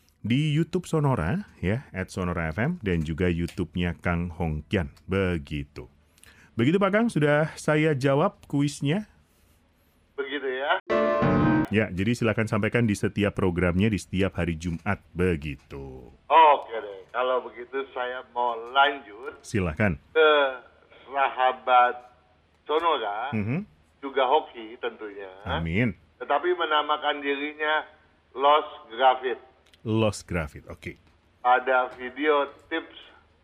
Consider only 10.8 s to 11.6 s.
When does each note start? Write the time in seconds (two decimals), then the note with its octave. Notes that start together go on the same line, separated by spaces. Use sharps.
10.90 A3 D4 F4
11.22 G#1 D2 F#3 A#3
11.41 C3 D#3 A3 D#4